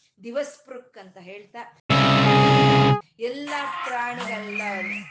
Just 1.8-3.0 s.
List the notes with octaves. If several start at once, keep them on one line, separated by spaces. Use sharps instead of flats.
C2 C#3 E5
G#4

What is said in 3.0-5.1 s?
ಎಲ್ಲ ಪ್ರಾಣಿಗಳೆಲ್ಲ